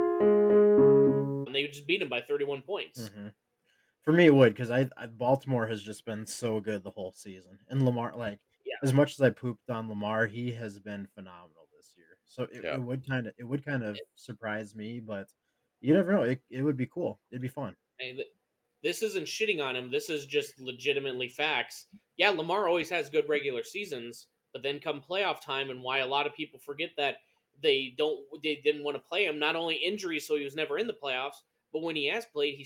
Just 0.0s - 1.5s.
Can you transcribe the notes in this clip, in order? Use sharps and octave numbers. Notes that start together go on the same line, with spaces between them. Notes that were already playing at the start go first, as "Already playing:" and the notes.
Already playing: F4 G#4
G#3
G#3
C#3
C#3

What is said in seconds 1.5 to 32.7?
and they just beat them by 31 points. Mhm. For me, it would because I, I Baltimore has just been so good the whole season, and Lamar like Yeah. as much as I pooped on Lamar, he has been phenomenal. So it, Yeah. it would kind of it would kind of surprise me, but you never know. It, it would be cool. It'd be fun. Th- this isn't shitting on him. This is just legitimately facts. Yeah, Lamar always has good regular seasons, but then come playoff time, and why a lot of people forget that they don't they didn't want to play him. Not only injury, so he was never in the playoffs, but when he has played, he